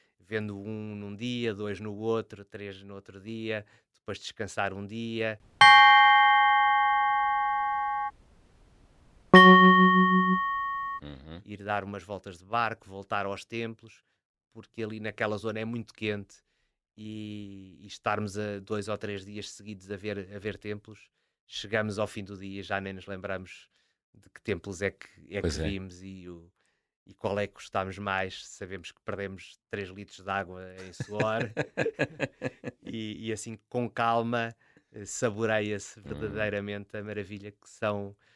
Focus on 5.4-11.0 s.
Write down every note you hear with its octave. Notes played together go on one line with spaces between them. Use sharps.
G#5 C#6 G6 A#6 C7 G7
F#3 C#6 A#6 G7